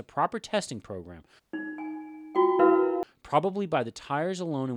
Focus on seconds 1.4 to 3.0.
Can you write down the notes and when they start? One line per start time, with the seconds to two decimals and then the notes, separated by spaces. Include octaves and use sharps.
1.53 D#4
1.78 G#5
2.35 F4 F#4 G5
2.59 E4 F#4 A#4 B4 F5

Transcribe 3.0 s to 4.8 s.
probably by the tires alone and